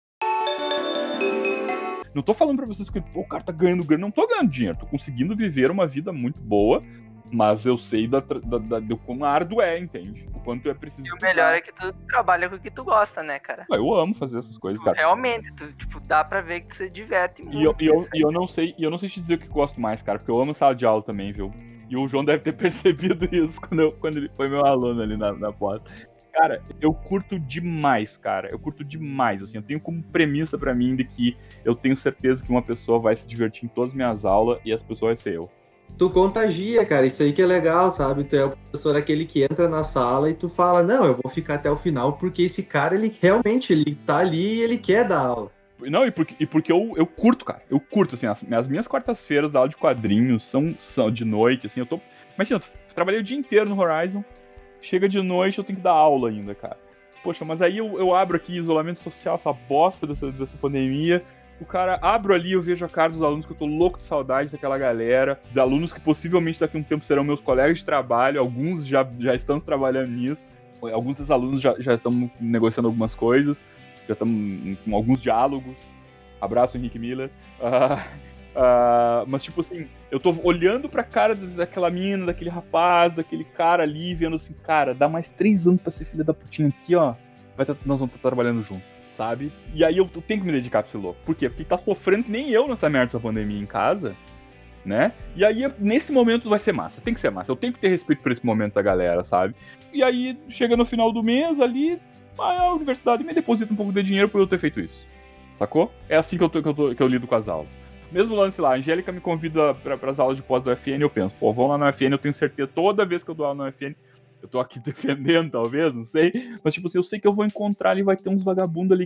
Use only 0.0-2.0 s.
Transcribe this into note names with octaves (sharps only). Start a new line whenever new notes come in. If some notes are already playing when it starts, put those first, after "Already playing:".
F#4 A4 A5
F#4 A4
D5
D4 F#4
D5
C4 E4
B3 D4 D5
A3 C4
G4
A3 C4
G4
A3 C4
F#4 A4 F#5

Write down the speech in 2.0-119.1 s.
Não tô falando pra vocês que o cara tá ganhando grana. Não tô ganhando dinheiro. Tô conseguindo viver uma vida muito boa. Mas eu sei da, da, da, do quão árduo é, entende? O quanto é preciso. E o melhor é que tu trabalha com o que tu gosta, né, cara? Eu amo fazer essas coisas, cara. Realmente, tu, tipo, dá pra ver que tu se diverte muito. E eu, e eu, e eu não sei, e eu não sei te dizer o que gosto mais, cara, porque eu amo sala de aula também, viu? E o João deve ter percebido isso quando, eu, quando ele foi meu aluno ali na, na pós. Cara, eu curto demais, cara. Eu curto demais, assim. Eu tenho como premissa para mim de que eu tenho certeza que uma pessoa vai se divertir em todas as minhas aulas e essa pessoa vai ser eu tu contagia, cara. Isso aí que é legal, sabe? Tu é o professor aquele que entra na sala e tu fala, não, eu vou ficar até o final, porque esse cara, ele realmente, ele tá ali e ele quer dar aula. Não, e porque, e porque eu, eu curto, cara. Eu curto, assim, as, as minhas quartas-feiras da aula de quadrinhos são, são de noite, assim, eu tô. Imagina, eu trabalhei o dia inteiro no Horizon, chega de noite, eu tenho que dar aula ainda, cara. poxa, mas aí eu, eu abro aqui isolamento social, essa bosta dessa, dessa pandemia. O cara, abro ali, eu vejo a cara dos alunos que eu tô louco de saudade daquela galera, alunos que possivelmente daqui a um tempo serão meus colegas de trabalho, alguns já, já estão trabalhando nisso, alguns dos alunos já, já estão negociando algumas coisas, já estamos com alguns diálogos. Abraço, Henrique Miller. Uh, uh, mas, tipo assim, eu tô olhando pra cara daquela mina, daquele rapaz, daquele cara ali, vendo assim, cara, dá mais três anos pra ser filha da putinha aqui, ó. Vai tá, nós vamos estar tá trabalhando junto sabe? E aí eu, eu tenho que me dedicar esse louco. Por quê? Porque tá sofrendo que nem eu nessa merda dessa pandemia em casa, né? E aí, nesse momento vai ser massa, tem que ser massa. Eu tenho que ter respeito por esse momento da galera, sabe? E aí, chega no final do mês ali, a universidade me deposita um pouco de dinheiro por eu ter feito isso. Sacou? É assim que eu, tô, que eu, tô, que eu lido com as aulas. Mesmo lance lá, a Angélica me convida para as aulas de pós do FN, eu penso, pô, vamos lá no FN, eu tenho certeza, toda vez que eu dou aula no FN, eu tô aqui defendendo, talvez, não sei. Mas, tipo assim, eu sei que eu vou encontrar ali, vai ter uns vagabundos ali